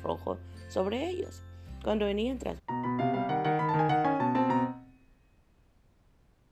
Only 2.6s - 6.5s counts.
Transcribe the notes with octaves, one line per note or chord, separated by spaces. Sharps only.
B2 A#5
B2 B5
C3 F5
G3 F5
D#3 F#5
D#3 F#5
D#3 B5
A5
D#3
G#5
D#3 F#5
C#4 G#5
B2 A5
C4 A5
B2 A#5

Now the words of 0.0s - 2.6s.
rojo sobre ellos, cuando venían tras